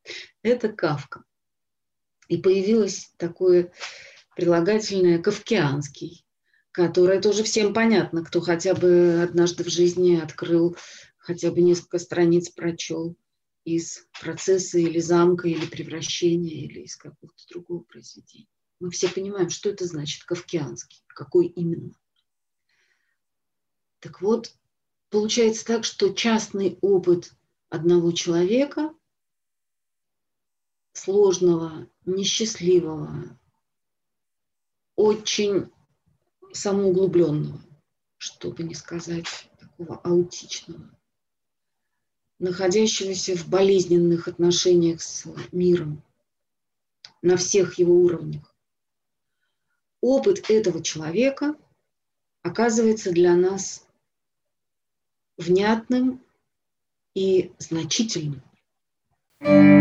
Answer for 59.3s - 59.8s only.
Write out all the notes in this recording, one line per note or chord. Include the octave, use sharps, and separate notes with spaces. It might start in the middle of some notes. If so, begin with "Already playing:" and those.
G2 D3 G3 D5